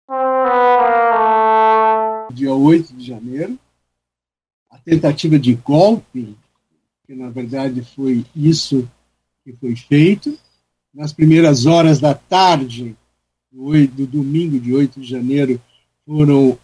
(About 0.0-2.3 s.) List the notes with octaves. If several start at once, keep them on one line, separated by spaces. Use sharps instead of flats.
C4
B3
A#3
A3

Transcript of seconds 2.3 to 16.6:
dia 8 de janeiro, a tentativa de golpe, que na verdade foi isso que foi feito, nas primeiras horas da tarde do, do domingo de 8 de janeiro foram